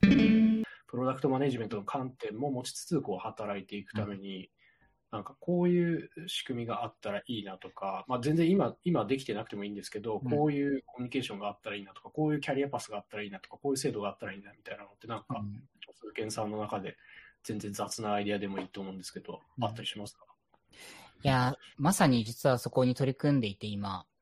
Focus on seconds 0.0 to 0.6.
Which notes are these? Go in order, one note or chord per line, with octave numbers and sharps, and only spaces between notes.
G3
C#4
A3